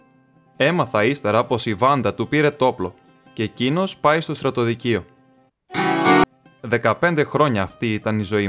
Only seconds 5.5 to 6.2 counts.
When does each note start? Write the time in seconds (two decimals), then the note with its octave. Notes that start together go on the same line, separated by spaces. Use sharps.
5.74 C#3 E3 G3 C#4 F#4
6.05 D3 F#3 A#3 D4